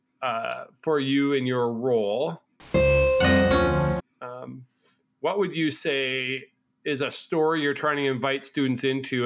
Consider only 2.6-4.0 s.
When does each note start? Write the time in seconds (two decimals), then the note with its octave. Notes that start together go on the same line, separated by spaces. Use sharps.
2.74 C#2 C5
3.20 F2 G3 C4 D#5 F#5
3.51 D2 F3 C#4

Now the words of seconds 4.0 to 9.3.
Um, what would you say is a story you're trying to invite students into?